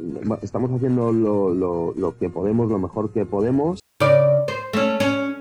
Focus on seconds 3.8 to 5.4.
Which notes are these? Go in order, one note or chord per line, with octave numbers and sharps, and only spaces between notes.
C#3 D5
C5
A3 C#4
C#4